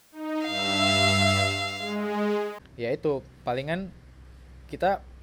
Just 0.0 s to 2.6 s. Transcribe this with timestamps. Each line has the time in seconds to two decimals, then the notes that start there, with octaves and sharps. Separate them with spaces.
0.12 D#4
0.46 G2 E5 F5 E6
1.78 G#3